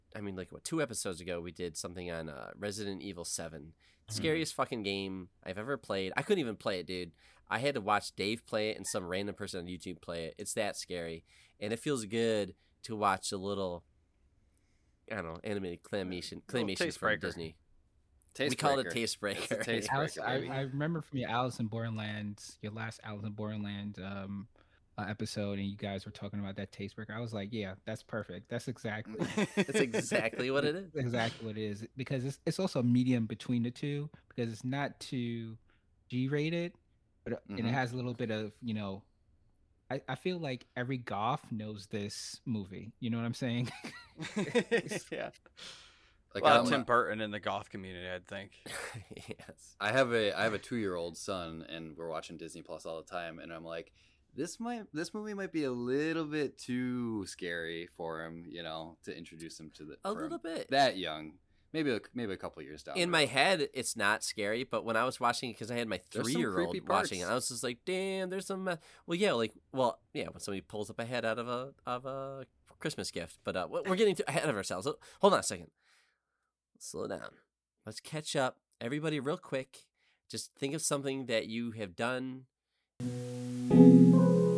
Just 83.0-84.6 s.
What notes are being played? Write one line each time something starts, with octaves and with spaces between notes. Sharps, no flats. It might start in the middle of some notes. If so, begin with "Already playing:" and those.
Already playing: B2 B3
C3 F3 G#3 B3 G#4
C5
B4